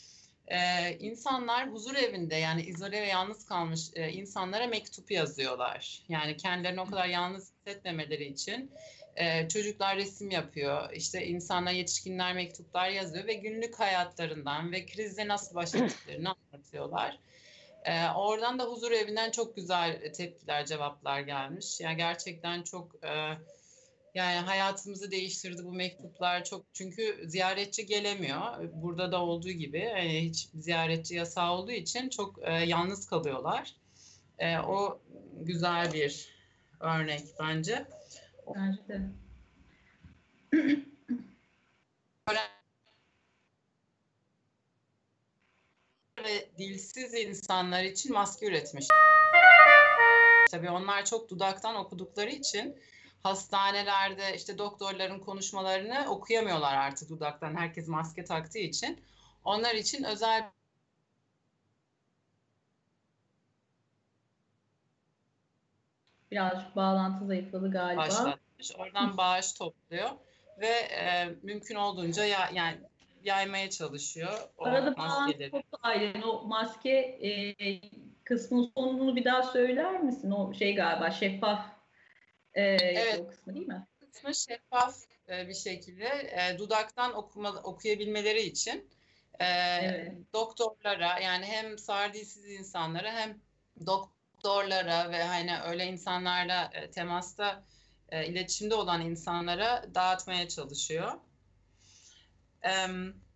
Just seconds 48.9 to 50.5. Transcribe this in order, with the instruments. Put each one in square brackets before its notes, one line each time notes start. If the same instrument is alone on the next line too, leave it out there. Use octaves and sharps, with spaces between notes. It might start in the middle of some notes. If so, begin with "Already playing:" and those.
Already playing: [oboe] D#5
F5
F#5
F5
D#5
D5
A#4